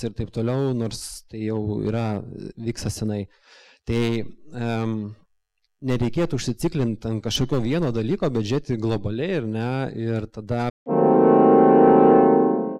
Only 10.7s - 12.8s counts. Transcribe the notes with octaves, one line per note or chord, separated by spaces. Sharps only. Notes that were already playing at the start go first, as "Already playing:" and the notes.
D#3 F#3 G3 A3 A#3 C4